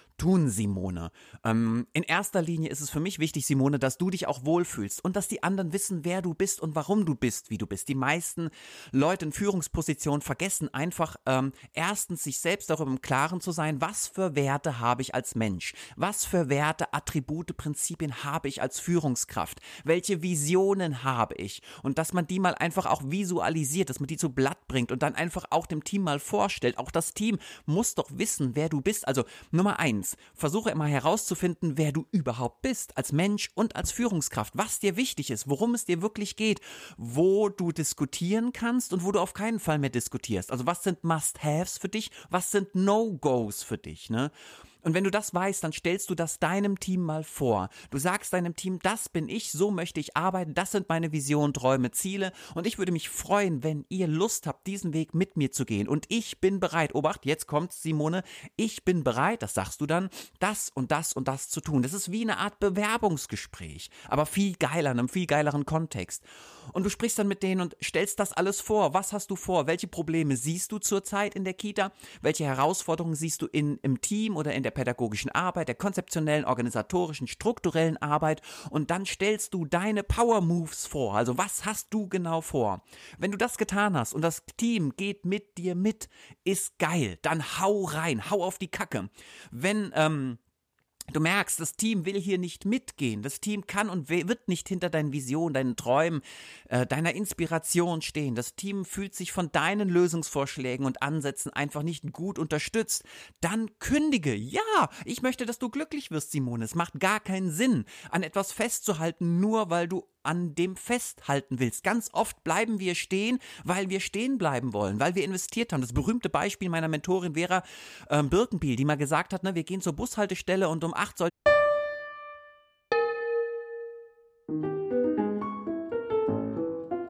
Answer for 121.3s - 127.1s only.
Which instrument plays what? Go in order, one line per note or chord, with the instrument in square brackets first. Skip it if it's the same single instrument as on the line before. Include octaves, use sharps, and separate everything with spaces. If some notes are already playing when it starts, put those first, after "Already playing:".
[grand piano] D5
[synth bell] A#4
[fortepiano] D#3
G4
B3
D#4
G#3
C#6
E4
A#4
A4
A1
E3
F4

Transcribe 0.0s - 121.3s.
tun, Simone. Ähm, in erster Linie ist es für mich wichtig, Simone, dass du dich auch wohlfühlst und dass die anderen wissen, wer du bist und warum du bist, wie du bist. Die meisten Leute in Führungspositionen vergessen einfach ähm, erstens sich selbst darüber im Klaren zu sein, was für Werte habe ich als Mensch, was für Werte, Attribute, Prinzipien habe ich als Führungskraft, welche Visionen habe ich und dass man die mal einfach auch visualisiert, dass man die zu Blatt bringt und dann einfach auch dem Team mal vorstellt. Auch das Team muss doch wissen, wer du bist. Also Nummer eins, versuche immer herauszufinden, wer du überhaupt bist, als Mensch und als Führungskraft, was dir wichtig ist, worum es dir wirklich geht, wo du diskutieren kannst und wo du auf keinen Fall mehr diskutierst. Also was sind Must-Haves für dich, was sind No-Gos für dich, ne? Und wenn du das weißt, dann stellst du das deinem Team mal vor. Du sagst deinem Team, das bin ich, so möchte ich arbeiten, das sind meine Visionen, Träume, Ziele. Und ich würde mich freuen, wenn ihr Lust habt, diesen Weg mit mir zu gehen. Und ich bin bereit, Obacht, jetzt kommt Simone, ich bin bereit, das sagst du dann, das und das und das zu tun. Das ist wie eine Art Bewerbungsgespräch, aber viel geiler, in einem viel geileren Kontext. Und du sprichst dann mit denen und stellst das alles vor. Was hast du vor? Welche Probleme siehst du zurzeit in der Kita? Welche Herausforderungen siehst du in, im Team oder in der der pädagogischen Arbeit, der konzeptionellen, organisatorischen, strukturellen Arbeit und dann stellst du deine Power Moves vor. Also was hast du genau vor? Wenn du das getan hast und das Team geht mit dir mit, ist geil. Dann hau rein, hau auf die Kacke. Wenn ähm, Du merkst, das Team will hier nicht mitgehen. Das Team kann und wird nicht hinter deinen Visionen, deinen Träumen, äh, deiner Inspiration stehen. Das Team fühlt sich von deinen Lösungsvorschlägen und Ansätzen einfach nicht gut unterstützt. Dann kündige. Ja, ich möchte, dass du glücklich wirst, Simone. Es macht gar keinen Sinn, an etwas festzuhalten, nur weil du an dem festhalten willst. Ganz oft bleiben wir stehen, weil wir stehen bleiben wollen, weil wir investiert haben. Das berühmte Beispiel meiner Mentorin Vera ähm, Birkenbiel, die mal gesagt hat, ne, wir gehen zur Bushaltestelle und um acht soll